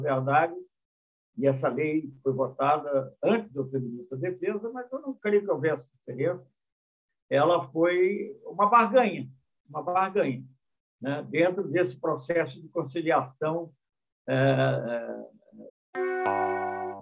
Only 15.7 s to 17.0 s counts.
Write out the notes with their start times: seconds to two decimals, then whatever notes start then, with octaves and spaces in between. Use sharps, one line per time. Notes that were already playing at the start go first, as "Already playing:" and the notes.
15.95 C4 F#4 F#5
16.26 G2